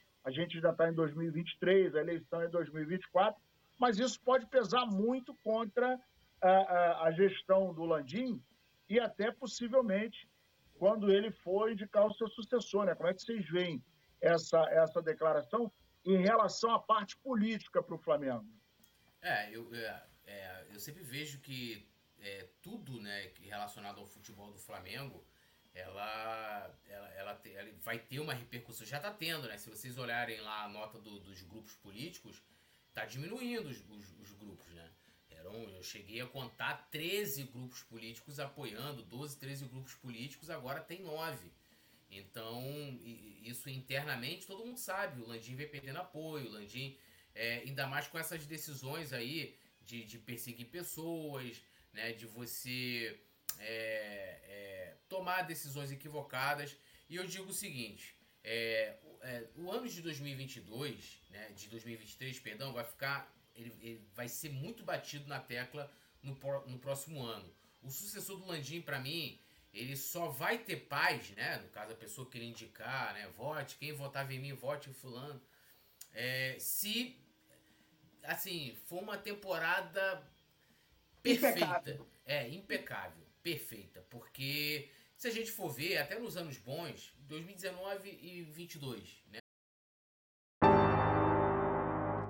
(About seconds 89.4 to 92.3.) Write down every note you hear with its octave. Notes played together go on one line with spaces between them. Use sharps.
G#1 E2 G#2 G4 D5 A5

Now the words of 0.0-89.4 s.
a gente ainda está em 2023, a eleição é em 2024, mas isso pode pesar muito contra a, a, a gestão do Landim e até possivelmente quando ele for indicar o seu sucessor, né? Como é que vocês veem essa, essa declaração em relação à parte política para o Flamengo. É, eu, é, é, eu sempre vejo que é, tudo né, relacionado ao futebol do Flamengo, ela, ela, ela, ela vai ter uma repercussão. Já está tendo, né? Se vocês olharem lá a nota do, dos grupos políticos, está diminuindo os, os, os, grupos, né? Eram, eu cheguei a contar 13 grupos políticos apoiando, 12, 13 grupos políticos, agora tem 9. Então, isso internamente todo mundo sabe. O Landim vem perdendo apoio, o Landim, é, ainda mais com essas decisões aí de, de perseguir pessoas, né, de você é, é, tomar decisões equivocadas. E eu digo o seguinte: é, é, o ano de 2022, né, de 2023, perdão, vai ficar, ele, ele vai ser muito batido na tecla no, no próximo ano. O sucessor do Landim, para mim, ele só vai ter paz, né? No caso, a pessoa querer indicar, né? Vote, quem votava em mim, vote em fulano. É, se, assim, for uma temporada perfeita. Impecável. É, impecável. Perfeita. Porque se a gente for ver, até nos anos bons, 2019 e 22, né?